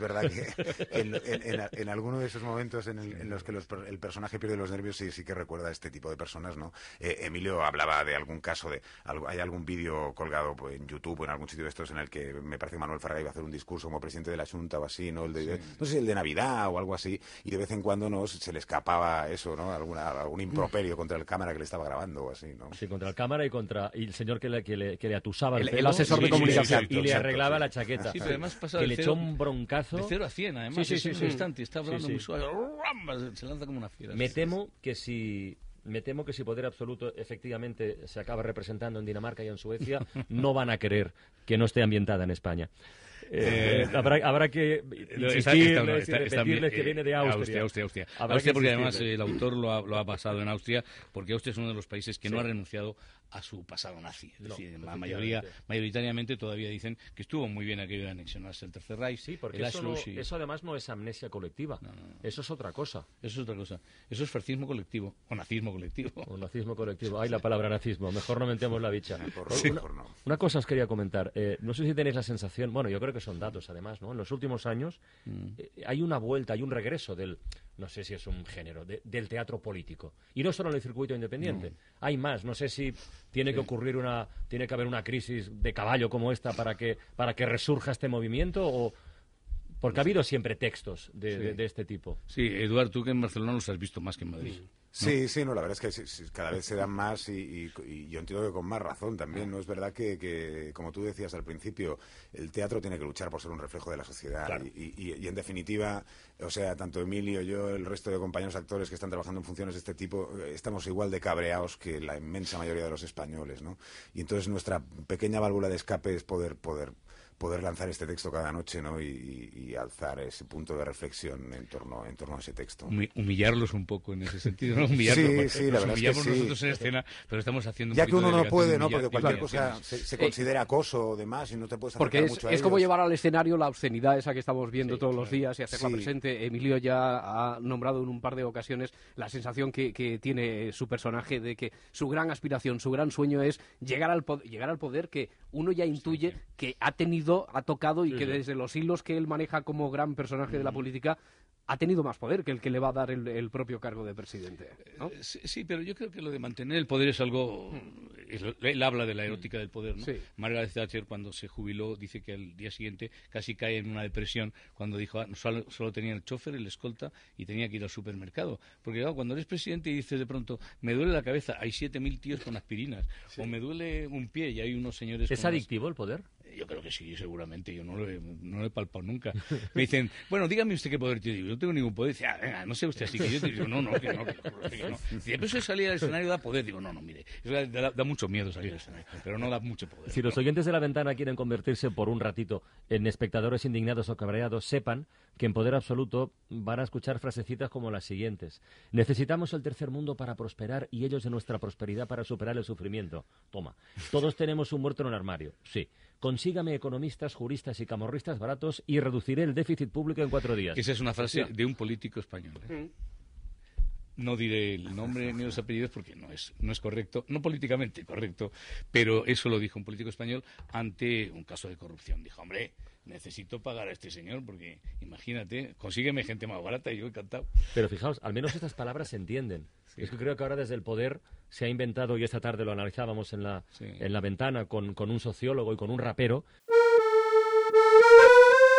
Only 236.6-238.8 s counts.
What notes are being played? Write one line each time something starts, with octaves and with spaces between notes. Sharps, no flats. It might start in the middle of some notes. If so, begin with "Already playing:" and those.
A#4
A4
A4
A#4
C5
B4
C5